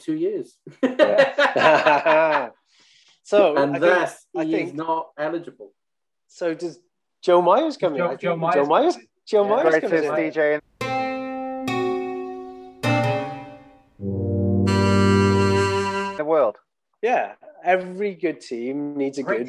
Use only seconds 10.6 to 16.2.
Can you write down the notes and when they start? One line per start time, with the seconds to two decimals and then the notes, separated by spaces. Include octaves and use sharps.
10.81 C4
11.68 F#4
12.83 A#2 C4 D4
13.04 C#3
14.01 G2 A#2
14.67 G3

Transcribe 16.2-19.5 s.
the world. Yeah, every good team needs a Great